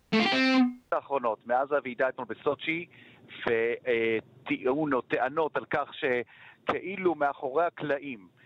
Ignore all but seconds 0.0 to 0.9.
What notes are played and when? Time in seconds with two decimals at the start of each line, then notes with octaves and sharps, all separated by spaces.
0.13 A3
0.20 F4
0.26 G4
0.32 C4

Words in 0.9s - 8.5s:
האחרונות, מאז הוועידה אתמול בסוצ'י, וטיעון או טענות על כך שכאילו מאחורי הקלעים